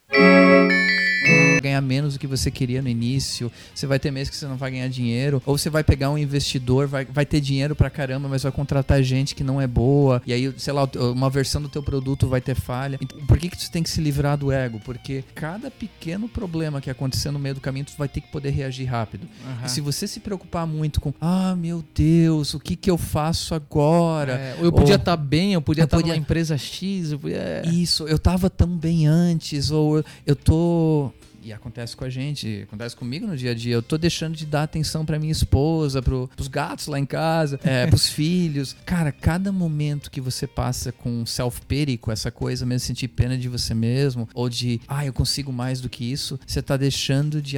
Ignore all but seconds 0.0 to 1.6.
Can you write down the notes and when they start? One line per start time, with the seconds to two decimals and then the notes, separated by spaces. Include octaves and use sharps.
0.13 F#3 C#4 G#4 C#5 E5 B6 D7
0.70 A6 C#7
0.89 B6
0.98 A6
1.07 B6
1.25 C#3 E3 A3 C#7 E7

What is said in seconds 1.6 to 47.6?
ganhar menos do que você queria no início. Você vai ter meses que você não vai ganhar dinheiro. Ou você vai pegar um investidor, vai, vai ter dinheiro pra caramba, mas vai contratar gente que não é boa. E aí, sei lá, uma versão do teu produto vai ter falha. Então, por que, que tu tem que se livrar do ego? Porque cada pequeno problema que acontecer no meio do caminho, tu vai ter que poder reagir rápido. E se você se preocupar muito com, ah, meu Deus, o que que eu faço agora? É, ou eu podia estar bem, eu podia estar podia- numa empresa X, eu podia... Isso, eu tava tão bem antes, ou eu- eu tô. E acontece com a gente, acontece comigo no dia a dia. Eu tô deixando de dar atenção pra minha esposa, pro, pros gatos lá em casa, é, pros filhos. Cara, cada momento que você passa com self-pity, com essa coisa mesmo, sentir pena de você mesmo, ou de, ah, eu consigo mais do que isso, você tá deixando de